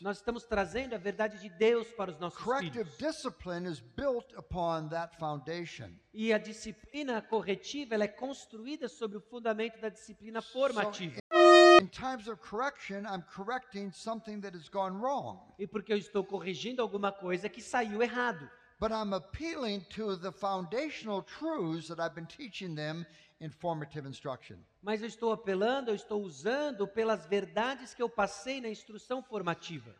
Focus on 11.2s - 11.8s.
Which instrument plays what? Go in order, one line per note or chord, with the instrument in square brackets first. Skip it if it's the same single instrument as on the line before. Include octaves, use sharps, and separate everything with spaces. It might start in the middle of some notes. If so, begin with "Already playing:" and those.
[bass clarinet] F4 [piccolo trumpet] D#5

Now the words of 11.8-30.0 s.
in times of correction, I'm correcting something that has gone wrong. E porque eu estou corrigindo alguma coisa que saiu errado. But I'm appealing to the foundational truths that I've been teaching them in formative instruction. Mas eu estou apelando, eu estou usando pelas verdades que eu passei na instrução formativa.